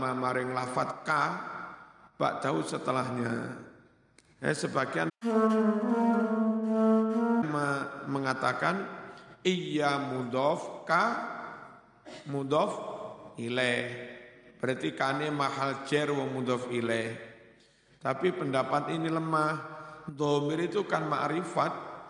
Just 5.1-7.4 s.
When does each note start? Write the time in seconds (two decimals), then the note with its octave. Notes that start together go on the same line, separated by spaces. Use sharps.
5.23 A#3
5.30 A3
5.50 A3
5.61 G#3
5.82 B3
5.90 A#3
6.14 G#3
6.20 A3
6.65 A3
7.11 A#3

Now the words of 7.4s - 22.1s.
me mengatakan iya mudof ka mudof ilaih. Berarti kane mahal jer wa mudof ilaih. Tapi pendapat ini lemah. Domir itu kan ma'rifat.